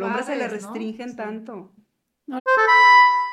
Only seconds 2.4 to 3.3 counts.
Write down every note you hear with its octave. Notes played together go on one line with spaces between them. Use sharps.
C5
A4
B5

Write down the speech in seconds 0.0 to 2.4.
hombre se le restringen tanto. No